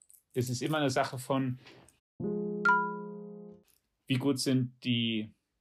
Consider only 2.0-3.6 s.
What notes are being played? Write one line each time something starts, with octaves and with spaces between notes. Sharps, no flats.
F3 G#3
B5 F6